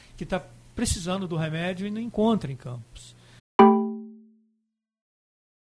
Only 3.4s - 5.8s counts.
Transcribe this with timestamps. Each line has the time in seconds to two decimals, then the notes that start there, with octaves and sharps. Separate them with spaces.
3.59 A3 G4 G5 B5